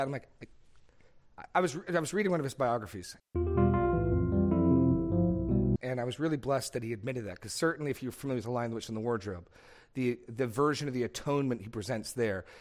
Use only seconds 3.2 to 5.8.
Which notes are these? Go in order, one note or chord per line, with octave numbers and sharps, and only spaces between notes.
E2 F4
G4
B2 G3 F4
B1 F4
A2 E3
F2
E3 G3
F2 E4
C3
F3
G1
G2 F3
B1
B2 G3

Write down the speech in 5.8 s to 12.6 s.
and I was really blessed that he admitted that. Because certainly, if you're familiar with the Lion, the Witch, and the Wardrobe, the the version of the atonement he presents there